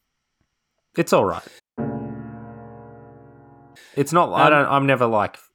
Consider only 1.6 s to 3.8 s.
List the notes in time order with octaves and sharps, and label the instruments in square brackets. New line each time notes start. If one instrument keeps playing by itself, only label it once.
[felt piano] D2 A#2 C#3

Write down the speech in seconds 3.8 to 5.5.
it's not i Um, don't i'm never like